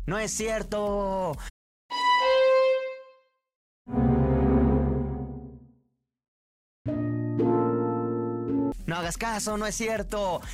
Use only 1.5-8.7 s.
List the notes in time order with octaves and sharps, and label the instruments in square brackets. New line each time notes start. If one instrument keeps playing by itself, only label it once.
[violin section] B5
C5
[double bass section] C#2 C3 G#3 A#3 B3
[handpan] A#2 D4 D#5
A#3 C#4 F4 A4 A#4
C#4 A4